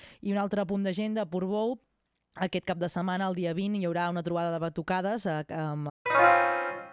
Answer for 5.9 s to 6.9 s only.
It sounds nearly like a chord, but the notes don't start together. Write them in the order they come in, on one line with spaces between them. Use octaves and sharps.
B4 D#4 C#4 F4 C4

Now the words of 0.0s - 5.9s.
I un altre punt d'agenda, Portbou, aquest cap de setmana, el dia 20, hi haurà una trobada de batucades eh, amb,